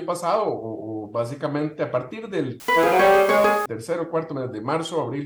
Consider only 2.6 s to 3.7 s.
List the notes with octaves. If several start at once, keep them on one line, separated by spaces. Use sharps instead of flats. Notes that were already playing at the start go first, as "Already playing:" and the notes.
B4
E3
F3 G#4
F#3
G3 C#5
G#4
G#3 C#5
G#4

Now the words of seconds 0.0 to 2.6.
pasado, o, básicamente a partir del